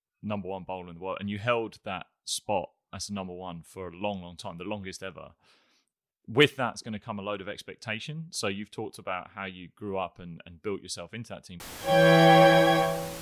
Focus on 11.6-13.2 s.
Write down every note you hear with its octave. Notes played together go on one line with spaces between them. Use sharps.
E3 C#5 G5 G#6